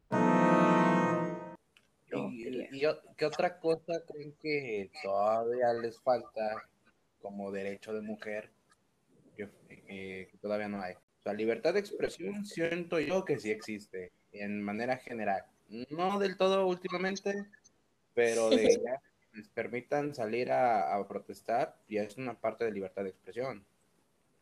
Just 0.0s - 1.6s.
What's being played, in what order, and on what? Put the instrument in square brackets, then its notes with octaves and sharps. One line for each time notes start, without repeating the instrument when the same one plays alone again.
[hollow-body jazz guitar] B1 [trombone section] E3 F3 [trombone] A3 [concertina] D#4